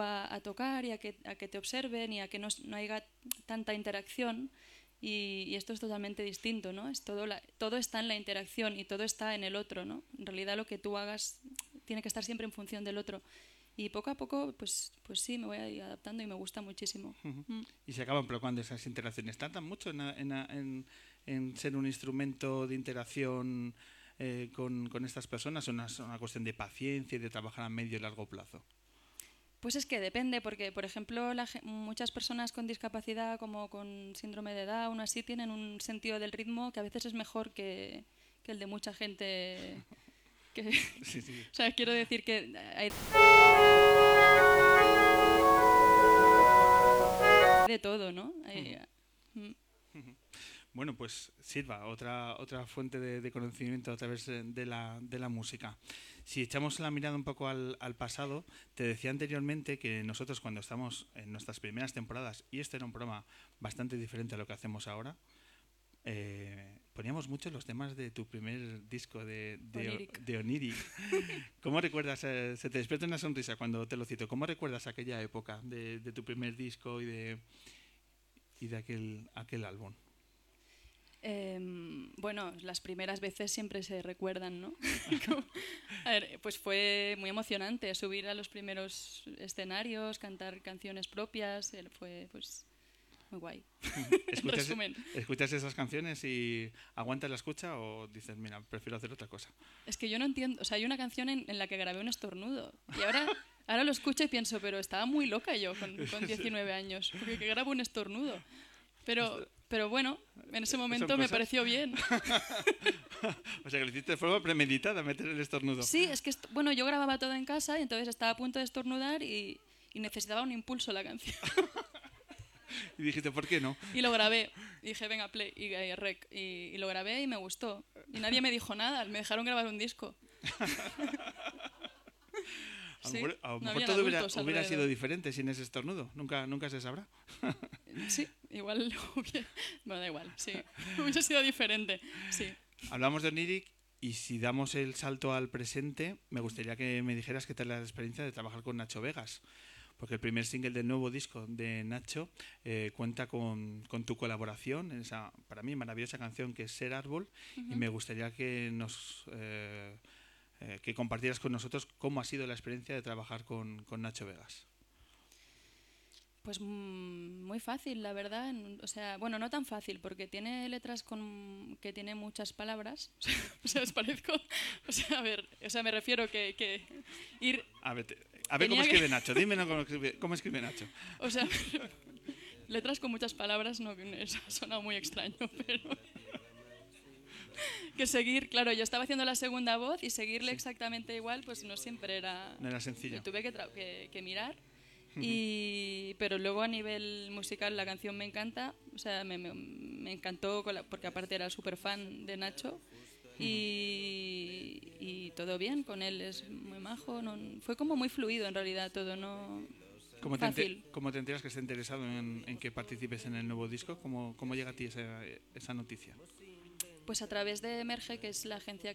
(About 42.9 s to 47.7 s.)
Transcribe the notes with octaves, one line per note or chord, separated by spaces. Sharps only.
C#3 A4
F#3
C#3 G#4
F#3
C#3 G#4
F#3 G#4
C#3 F#4
F#3 F#4
A2 G#4
F#3 G#4
A2 G#4
F#3 C#5
A2 B4
F#3
A2
F#3
B2
F#3
B2
F#3
B2 G#4
F#3 F#4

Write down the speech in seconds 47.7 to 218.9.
de todo, ¿no? Hay- mm. Bueno, pues sirva, otra, otra fuente de, de conocimiento a través de, la, de la música. Si echamos la mirada un poco al, al pasado, te decía anteriormente que nosotros cuando estamos en nuestras primeras temporadas, y este era un programa bastante diferente a lo que hacemos ahora, eh, poníamos mucho los temas de tu primer disco de, de, Oniric. de Oniric. ¿Cómo recuerdas, eh, se te despierta una sonrisa cuando te lo cito, ¿cómo recuerdas aquella época de, de tu primer disco y de, y de aquel, aquel álbum? Em, bueno, las primeras veces siempre se recuerdan, ¿no? Como- a ver, pues fue muy emocionante subir a los primeros escenarios, cantar canciones propias, eh, fue pues muy guay. ¿Escuchas, resumen. ¿Escuchas esas canciones y aguantas la escucha o dices, mira, prefiero hacer otra cosa? Es que yo no entiendo, o sea, hay una canción en, en la que grabé un estornudo y ahora, ahora lo escucho y pienso, pero estaba muy loca yo con, con 19 años, porque que grabo un estornudo. Pero, pero bueno, en ese momento me pareció bien. O sea, que lo hiciste de forma premeditada, meter el estornudo. Sí, es que, bueno, yo grababa todo en casa y entonces estaba a punto de estornudar y, y necesitaba un impulso la canción. Y dijiste, ¿por qué no? Y lo grabé. Y dije, venga, play, y, y rec. Y, y lo grabé y me gustó. Y nadie me dijo nada, me dejaron grabar un disco. A lo Sí, mejor, a lo no mejor habían todo hubiera, hubiera sido diferente sin ese estornudo. Nunca, nunca se sabrá. Sí, igual hubiera... Bueno, da igual, sí. Hubiese sido diferente, sí. Hablamos de Oniric y si damos el salto al presente, me gustaría que me dijeras qué tal la experiencia de trabajar con Nacho Vegas. Porque el primer single del nuevo disco de Nacho eh, cuenta con, con tu colaboración en esa, para mí, maravillosa canción que es Ser Árbol. Y me gustaría que nos eh, eh, que compartieras con nosotros cómo ha sido la experiencia de trabajar con, con Nacho Vegas. Pues mm, muy fácil, la verdad. O sea, bueno, no tan fácil, porque tiene letras con que tiene muchas palabras. o sea, os parezco. O sea, a ver, o sea, me refiero que, que ir. A ver, te- a ver cómo que- escribe Nacho. Dime cómo escribe, cómo escribe Nacho. O sea, letras con muchas palabras, no, eso ha sonado muy extraño, pero. que seguir, claro, yo estaba haciendo la segunda voz y seguirle exactamente igual, pues no siempre era. No era sencillo. Tuve que, que- que mirar. Y, pero luego a nivel musical la canción me encanta, o sea, me, me- me encantó con la- porque aparte era súper fan de Nacho y, y todo bien con él, es muy majo, no- fue como muy fluido en realidad todo, no ¿Cómo te, fácil. cómo te enteras que está interesado en, en que participes en el nuevo disco? ¿Cómo, cómo llega a ti esa, esa noticia? Pues a través de Emerge, que es la agencia